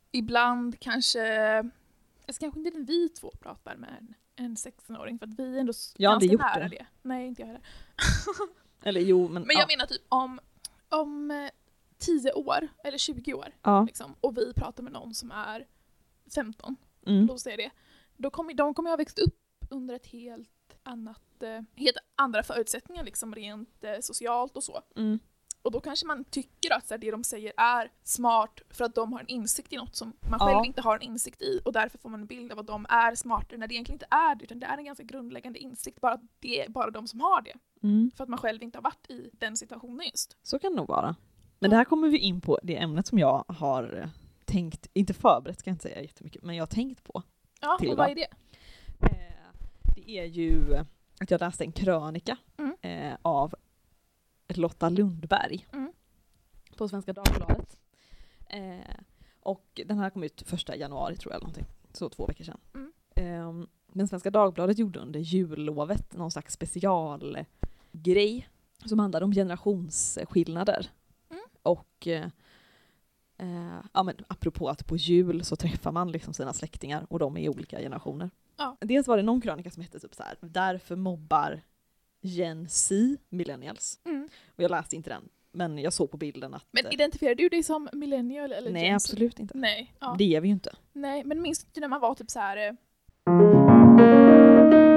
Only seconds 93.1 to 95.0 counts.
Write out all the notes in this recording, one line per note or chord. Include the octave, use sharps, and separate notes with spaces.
F3
G#3
C#3
A#2
A#2
A#3
C#4
D#4
D#4
D#4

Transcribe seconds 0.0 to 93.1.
ibland kanske, alltså kanske inte vi två pratar med en, en 16-åring för att vi är ändå Jag ganska gjort nära det. det. Nej, inte jag heller. Eller jo, men, Men ja. jag menar typ om, om eh, 10 år eller 20 år ja. liksom, och vi pratar med någon som är 15, Mm. låt säga det, då kommer, de kommer jag ha växt upp under ett helt annat, eh, helt andra förutsättningar liksom rent eh, socialt och så. Mm. Och då kanske man tycker att så här, det de säger är smart för att de har en insikt i något som man Ja. själv inte har en insikt i och därför får man en bild av att de är smartare när det egentligen inte är det utan det är en ganska grundläggande insikt bara att det är bara de som har det. Mm. För att man själv inte har varit i den situationen just. Så kan det nog vara. Men det här kommer vi in på det ämnet som jag har eh, tänkt, inte förberett ska jag inte säga jättemycket, men jag har tänkt på. Ja, och vad? vad är det? Eh, Det är ju att jag läste en krönika Mm. eh, av Lotta Lundberg Mm. på Svenska Dagbladet. Eh, och den här kom ut första januari tror jag, någonting. så två veckor sedan. Mm. Eh, men Svenska Dagbladet gjorde under jullovet någon slags specialgrej som handlade om generationsskillnader. Mm. Och eh, eh, ja, men apropå att på jul så träffar man liksom sina släktingar och de är i olika generationer. Ja. Dels var det någon krönika som hette typ så här, därför mobbar Gen Z millennials. Mm. Och jag läste inte den, men jag såg på bilden att Men eh, identifierar du dig som millennial eller nej Gen absolut inte. Nej, ja. Det är vi ju inte. nej, men minns du när man var typ så här eh,